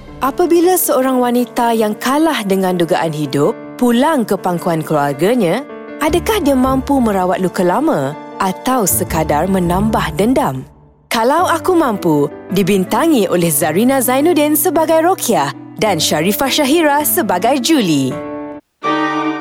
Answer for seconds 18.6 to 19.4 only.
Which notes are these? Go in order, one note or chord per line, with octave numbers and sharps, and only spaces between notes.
D3 D#4 G4 D6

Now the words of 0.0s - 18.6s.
Apabila seorang wanita yang kalah dengan dugaan hidup pulang ke pangkuan keluarganya, adakah dia mampu merawat luka lama atau sekadar menambah dendam? Kalau Aku Mampu dibintangi oleh Zarina Zainuddin sebagai Rokiah dan Sharifah Syahira sebagai Julie.